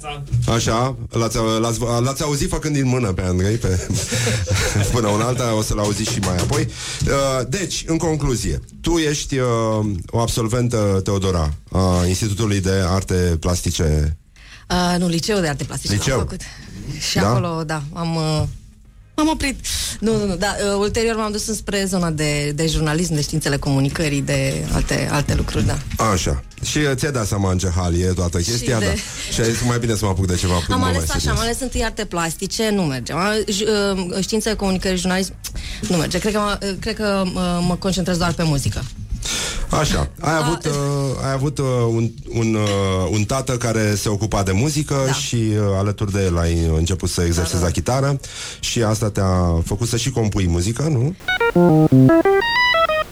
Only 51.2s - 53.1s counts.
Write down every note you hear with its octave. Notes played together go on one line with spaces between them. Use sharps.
F#5
A#4
F3
D#3
C3
E4
G4
A#5
B5
E5
D#5